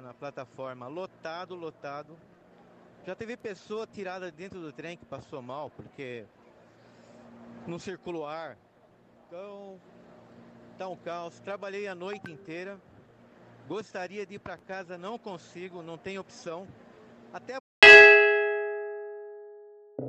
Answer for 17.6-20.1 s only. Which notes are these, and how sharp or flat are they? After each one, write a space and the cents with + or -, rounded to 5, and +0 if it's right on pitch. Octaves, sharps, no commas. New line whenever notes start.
G#4 +0 E5 -15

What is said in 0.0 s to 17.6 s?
na plataforma, lotado, lotado. Já teve pessoa tirada dentro do trem que passou mal, porque não circula o ar. Então, tá um caos. Trabalhei a noite inteira. Gostaria de ir para casa, não consigo, não tem opção. Até